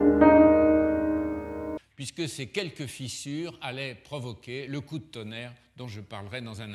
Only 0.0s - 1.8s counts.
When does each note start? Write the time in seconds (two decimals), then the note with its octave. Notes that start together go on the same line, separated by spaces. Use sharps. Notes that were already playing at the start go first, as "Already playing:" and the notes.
Already playing: D#2 D#3 G#3 D4
0.21 D#4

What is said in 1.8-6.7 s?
puisque ces quelques fissures allaient provoquer le coup de tonnerre dont je parlerai dans un